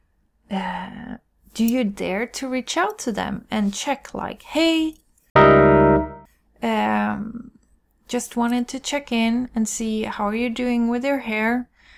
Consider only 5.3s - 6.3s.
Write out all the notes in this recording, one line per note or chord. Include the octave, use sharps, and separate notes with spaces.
C#2 G3 D#4 A#4 D#5 E5